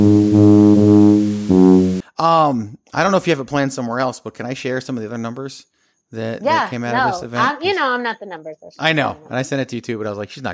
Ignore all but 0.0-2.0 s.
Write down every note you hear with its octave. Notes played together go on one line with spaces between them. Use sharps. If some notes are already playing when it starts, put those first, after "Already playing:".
Already playing: G#2
G#2
G#2
F#2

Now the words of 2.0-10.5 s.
Um, I don't know if you have it planned somewhere else, but can I share some of the other numbers that, yeah, that came out no, of this event? You know, I'm not the numbers person. I know, and I sent it to you too, but I was like, she's not